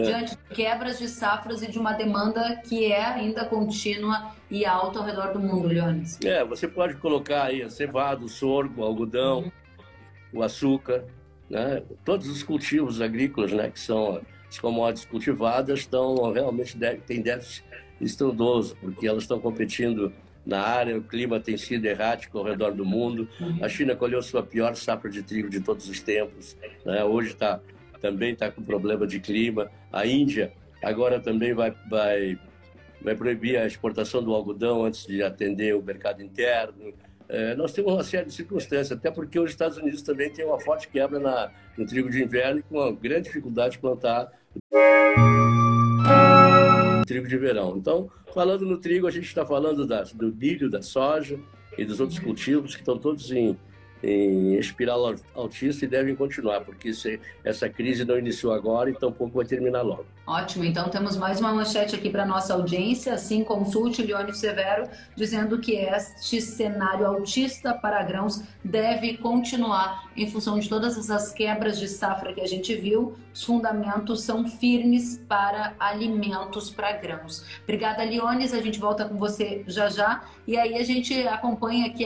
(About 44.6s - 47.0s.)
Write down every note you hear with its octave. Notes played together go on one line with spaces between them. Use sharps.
D#4 G#4 C#5
A#2 D6
D2 F#3 C#4 E6